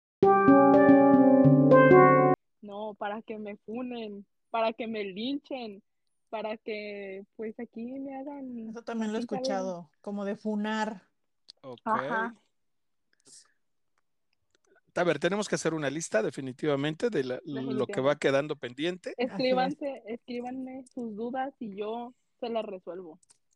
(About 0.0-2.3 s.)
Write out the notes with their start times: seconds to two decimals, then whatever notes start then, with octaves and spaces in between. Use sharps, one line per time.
0.23 G4
0.48 C#4
0.74 D5
0.89 C#4
1.14 C4
1.44 D3
1.71 C5
1.91 F#4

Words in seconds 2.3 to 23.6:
No, para que me funen, para que me linchen, para que, pues, aquí me hagan. Eso también lo he escuchado, como de funar. Ok. Ajá. A ver, tenemos que hacer una lista definitivamente de la- lo que va quedando pendiente. Escríbanse, escríbanme sus dudas y yo se las resuelvo.